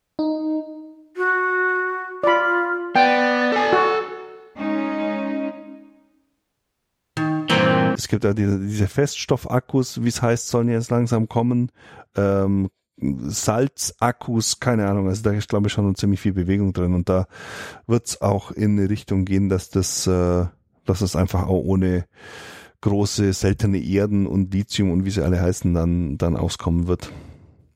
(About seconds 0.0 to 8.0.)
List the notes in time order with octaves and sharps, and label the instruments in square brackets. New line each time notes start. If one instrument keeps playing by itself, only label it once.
[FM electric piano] D#4
[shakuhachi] F#4
[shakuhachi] F4 [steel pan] D5 B5
[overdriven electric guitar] B3 [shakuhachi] D5 [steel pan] G5
[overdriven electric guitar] A4 G#5
[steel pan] F#4
[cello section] G#3 C#4 D#4
[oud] D#3
[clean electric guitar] G2 A#2 E3 [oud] C4 A#4 C5